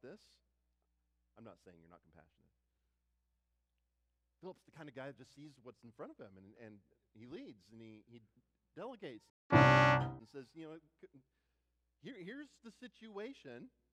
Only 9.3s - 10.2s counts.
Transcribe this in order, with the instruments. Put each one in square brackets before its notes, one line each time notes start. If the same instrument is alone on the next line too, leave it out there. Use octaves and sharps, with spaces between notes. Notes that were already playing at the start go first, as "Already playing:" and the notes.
[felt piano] G1 C2 C3 [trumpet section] C#4 D4